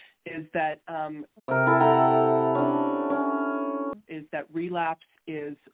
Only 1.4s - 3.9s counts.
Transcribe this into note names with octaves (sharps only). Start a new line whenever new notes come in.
C3 A#4
E4 A4
A4 F#5 G5 A#5
C#4 D4
C#4